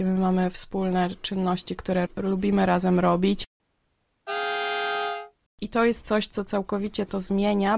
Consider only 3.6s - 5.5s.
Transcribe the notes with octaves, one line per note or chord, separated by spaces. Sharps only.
G#4 F5 G5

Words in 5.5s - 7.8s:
I to jest coś, co całkowicie to zmienia,